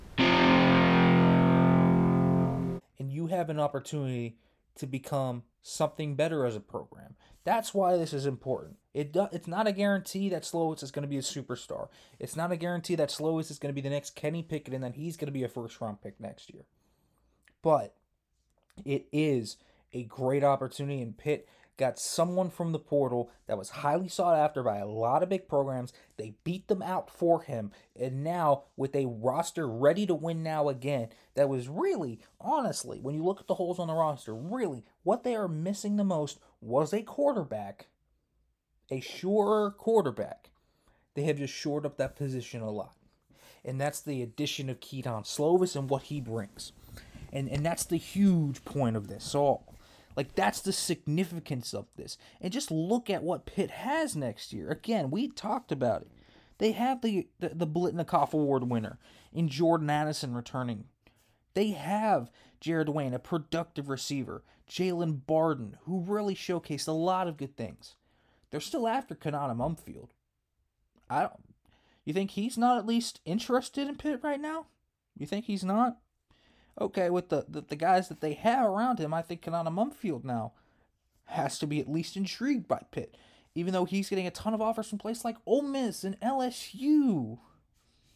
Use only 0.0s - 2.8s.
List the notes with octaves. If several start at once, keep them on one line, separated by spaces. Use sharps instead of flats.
C3 F3